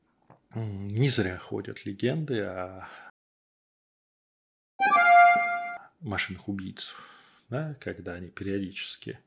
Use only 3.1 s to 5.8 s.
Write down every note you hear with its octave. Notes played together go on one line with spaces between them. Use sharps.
G5
G#5
D6
F5